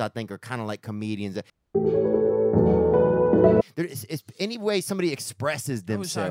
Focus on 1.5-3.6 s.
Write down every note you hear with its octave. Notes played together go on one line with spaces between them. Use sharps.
A2 E3 A3 G4
A4
C#5
B4
A4
E2 B2 F#3 A3
B4
A2 F#3 A3 B4
E5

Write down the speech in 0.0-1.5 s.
I think are kind of like comedians.